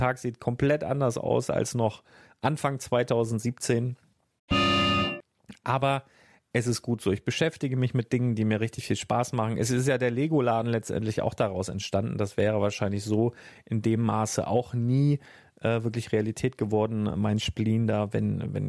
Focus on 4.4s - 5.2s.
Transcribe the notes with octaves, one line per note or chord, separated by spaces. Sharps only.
E1 G2 C#4 F4 D5 D#6 F7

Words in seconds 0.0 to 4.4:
Tag sieht komplett anders aus als noch Anfang 2017.